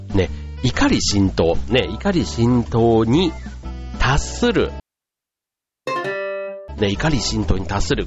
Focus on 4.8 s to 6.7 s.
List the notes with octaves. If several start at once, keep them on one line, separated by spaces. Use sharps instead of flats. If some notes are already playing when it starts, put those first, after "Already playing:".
C5
F4
G3